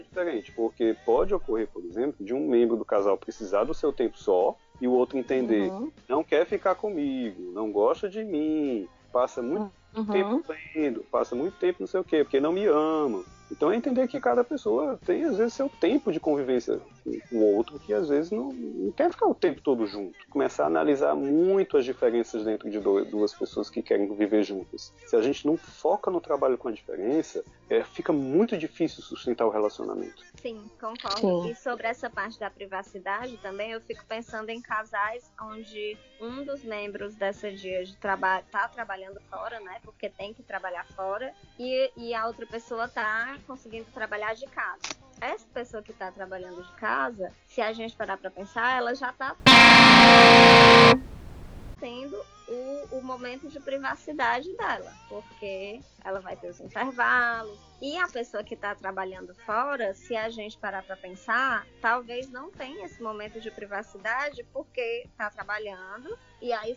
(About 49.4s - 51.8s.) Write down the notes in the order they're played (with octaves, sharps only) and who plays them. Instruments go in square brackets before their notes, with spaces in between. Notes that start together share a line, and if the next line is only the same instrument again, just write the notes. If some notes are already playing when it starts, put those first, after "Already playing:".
[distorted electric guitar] A#3 C4